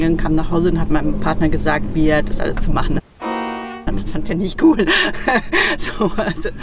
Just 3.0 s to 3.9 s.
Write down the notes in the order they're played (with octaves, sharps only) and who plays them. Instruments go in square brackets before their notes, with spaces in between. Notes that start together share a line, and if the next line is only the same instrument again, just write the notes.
[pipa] E3 F3 D#4 [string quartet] A#3 G4 [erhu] F#4